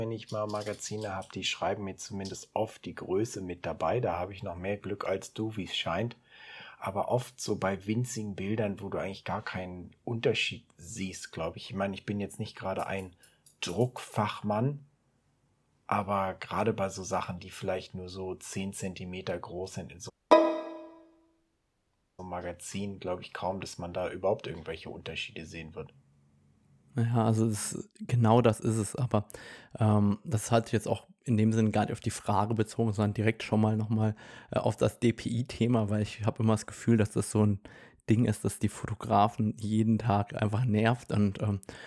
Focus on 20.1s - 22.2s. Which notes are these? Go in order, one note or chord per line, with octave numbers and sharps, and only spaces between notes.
E4 D#5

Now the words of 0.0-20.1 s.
wenn ich mal Magazine habe, die schreiben mir zumindest oft die Größe mit dabei. Da habe ich noch mehr Glück als du, wie es scheint. Aber oft so bei winzigen Bildern, wo du eigentlich gar keinen Unterschied siehst, glaube ich. Ich meine, ich bin jetzt nicht gerade ein Druckfachmann, aber gerade bei so Sachen, die vielleicht nur so 10 Zentimeter groß sind in so